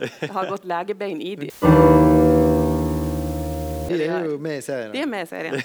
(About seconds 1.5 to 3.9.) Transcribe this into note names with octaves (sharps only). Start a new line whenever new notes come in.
D#2 E3 D4 B4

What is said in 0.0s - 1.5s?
Jeg har gått legebein i de.